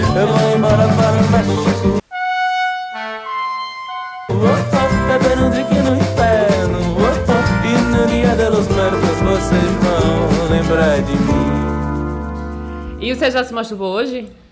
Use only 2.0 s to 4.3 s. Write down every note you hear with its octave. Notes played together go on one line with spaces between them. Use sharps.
F#5
A3
C6
F#5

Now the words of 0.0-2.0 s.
Eu vou embora para o México.